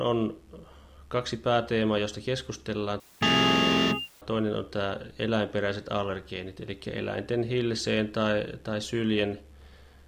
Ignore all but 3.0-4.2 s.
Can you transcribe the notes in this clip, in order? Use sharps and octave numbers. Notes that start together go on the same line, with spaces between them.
C2 F3 A3 G#4 F7